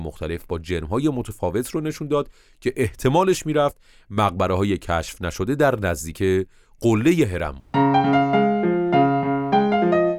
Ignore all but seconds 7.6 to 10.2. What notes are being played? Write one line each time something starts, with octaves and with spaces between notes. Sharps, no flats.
C#3 A#5
G5
C#3
F5
G#3 F5
F3
C#3 F5
C#3
G#3 G5
F5
F3
D#5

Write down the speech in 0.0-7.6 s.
مختلف با جرمهای متفاوت رو نشون داد که احتمالش می‌رفت مقبره های کشف نشده در نزدیک قله هرم